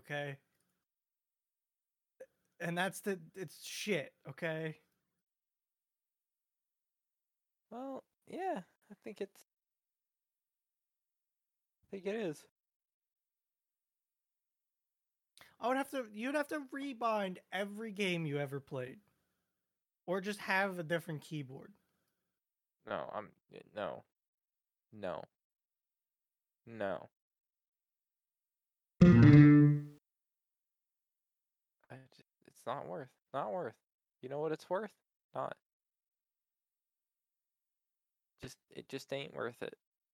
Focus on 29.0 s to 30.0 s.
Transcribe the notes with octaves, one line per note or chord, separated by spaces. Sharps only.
F3
A#2
D3
D3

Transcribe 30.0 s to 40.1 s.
I just, it's not worth. Not worth. You know what it's worth? Not. Just it just ain't worth it.